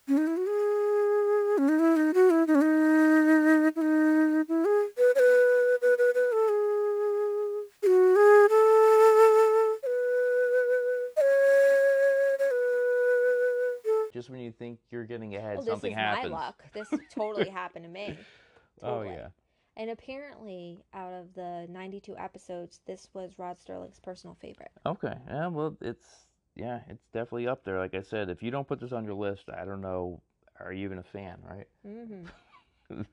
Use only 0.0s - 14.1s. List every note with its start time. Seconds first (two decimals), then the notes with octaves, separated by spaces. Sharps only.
0.08 C#4
0.17 D#4
0.27 E4
0.37 F#4
0.47 G#4
1.58 C#4
1.69 D#4
1.79 E4
1.96 D#4
2.14 F#4
2.30 E4
2.47 D#4
2.55 C#4
2.61 D#4
3.76 E4
3.81 D#4
4.48 E4
4.65 G#4
4.98 B4
5.15 C#5
5.19 B4
5.82 B4
5.98 B4
6.15 B4
6.32 A4
6.49 G#4
7.83 G#4
7.87 F#4
8.16 G#4
8.50 A4
9.83 C#5
9.86 B4
11.17 D#5
11.21 C#5
12.39 C#5
12.51 B4
13.85 A4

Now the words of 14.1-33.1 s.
Just when you think you're getting ahead, Well, this something is happens. my luck. This totally happened to me. Oh yeah. And apparently, out of the 92 episodes, this was Rod Serling's personal favorite. Okay. Yeah. Well, it's yeah, it's definitely up there. Like I said, if you don't put this on your list, I don't know, are you even a fan, right? Mm-hmm.